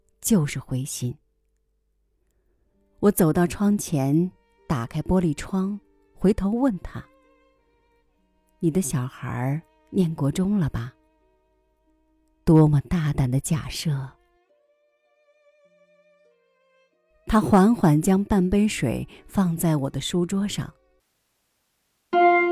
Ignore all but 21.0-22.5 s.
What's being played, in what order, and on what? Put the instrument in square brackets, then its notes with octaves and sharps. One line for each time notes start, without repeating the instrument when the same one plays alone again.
[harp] F4 [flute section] F5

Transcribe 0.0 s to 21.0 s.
就是灰心。我走到窗前，打开玻璃窗，回头问他：“你的小孩？”念国中了吧？多么大胆的假设！他缓缓将半杯水放在我的书桌上，